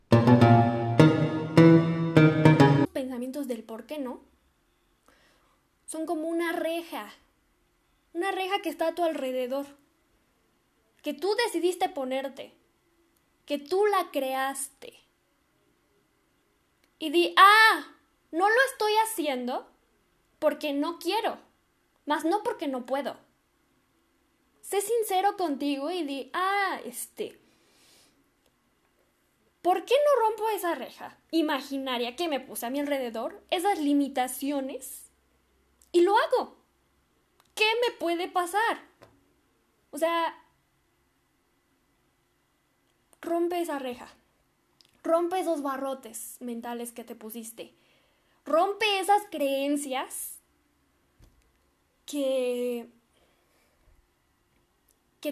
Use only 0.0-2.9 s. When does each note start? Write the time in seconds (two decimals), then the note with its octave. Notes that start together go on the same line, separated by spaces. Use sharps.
0.12 A#2
0.27 B2
0.41 A#2
1.00 D#3
1.57 E3
2.17 D#3
2.45 D#3
2.60 C#3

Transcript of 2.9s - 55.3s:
pensamientos del por qué no son como una reja, una reja que está a tu alrededor, que tú decidiste ponerte, que tú la creaste. Y di, ah, no lo estoy haciendo porque no quiero, más no porque no puedo. Sé sincero contigo y di, ah, este, ¿por qué no rompo esa reja imaginaria que me puse a mi alrededor, esas limitaciones, y lo hago? ¿Qué me puede pasar? O sea, rompe esa reja, rompe esos barrotes mentales que te pusiste Rompe esas creencias que, que